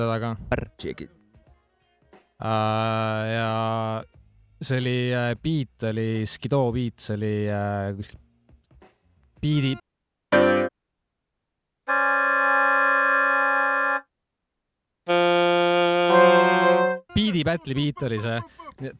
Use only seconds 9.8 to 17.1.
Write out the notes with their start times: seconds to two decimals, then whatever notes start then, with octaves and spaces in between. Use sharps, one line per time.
10.32 G2 C4 F4 G4 D5 G6
11.88 C#4 C5 D5 G#5
15.09 F3
16.10 F#3 C5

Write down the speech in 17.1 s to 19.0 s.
Beat'i Battle'i beat oli see Yeah.